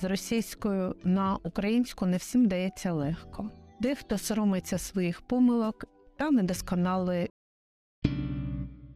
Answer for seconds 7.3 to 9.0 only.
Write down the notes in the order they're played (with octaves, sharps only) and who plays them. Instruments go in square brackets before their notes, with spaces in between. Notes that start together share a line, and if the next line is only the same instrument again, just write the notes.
[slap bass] B1 C#3 D4